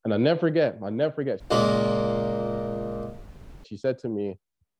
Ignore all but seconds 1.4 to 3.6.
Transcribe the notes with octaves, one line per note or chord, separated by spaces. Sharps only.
C#2 A#2 A#3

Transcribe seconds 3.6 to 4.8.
She said to me,